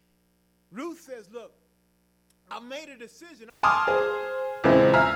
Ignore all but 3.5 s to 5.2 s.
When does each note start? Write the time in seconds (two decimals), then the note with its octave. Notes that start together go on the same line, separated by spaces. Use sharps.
3.63 G#5 A5 C6 D6 D#6 F6
3.87 G#4 C5
4.64 E2 A#2 C#3 G#3 C4 E4
4.93 E5 F5 G#5 A#5 E6 F6